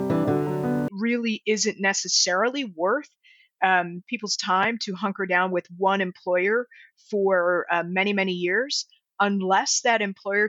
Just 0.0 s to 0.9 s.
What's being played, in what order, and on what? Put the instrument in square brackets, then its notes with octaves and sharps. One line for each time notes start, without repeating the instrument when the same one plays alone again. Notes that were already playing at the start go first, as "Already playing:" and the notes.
Already playing: [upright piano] C3 G3
[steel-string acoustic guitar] E3 [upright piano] D4
[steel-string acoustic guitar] D3 [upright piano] F#4
[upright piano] F#3
B3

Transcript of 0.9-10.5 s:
really isn't necessarily worth um, people's time to hunker down with one employer for uh, many, many years unless that employer